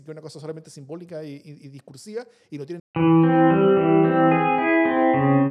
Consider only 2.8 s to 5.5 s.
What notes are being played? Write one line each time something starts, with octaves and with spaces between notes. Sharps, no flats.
E3
C4
G3
E3
C4
G#4
E4
C4
C#3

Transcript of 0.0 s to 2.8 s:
es una cosa solamente simbólica y, discursiva y no tiene